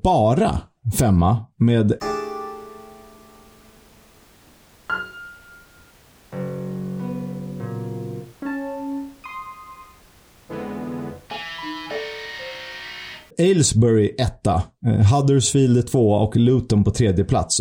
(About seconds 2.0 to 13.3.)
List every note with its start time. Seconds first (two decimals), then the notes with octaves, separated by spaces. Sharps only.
2.01 A3 D4 E4 G4 G#4
4.90 F6
6.32 F#1
6.99 B3
7.60 A#2
8.42 C#4 A5
9.24 C6 D#6
10.49 F2 D3 E3 G#3 B3
11.31 E3 G#5
11.58 D#4 B5
11.91 D#4 F#4 A4 D5
12.39 C5
12.85 B6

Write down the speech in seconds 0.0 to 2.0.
bara femma med